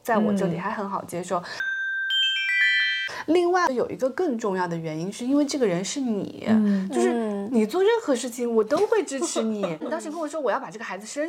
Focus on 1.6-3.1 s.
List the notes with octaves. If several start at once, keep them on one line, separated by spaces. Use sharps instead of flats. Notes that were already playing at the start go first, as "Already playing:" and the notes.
Already playing: G6
G7
E7
D7
B6
A6
G6